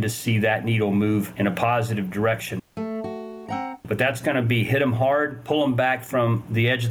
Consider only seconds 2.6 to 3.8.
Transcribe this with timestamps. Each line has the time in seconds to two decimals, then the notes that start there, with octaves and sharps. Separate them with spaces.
2.77 A3
3.04 F#4
3.48 C4 F#5 A#5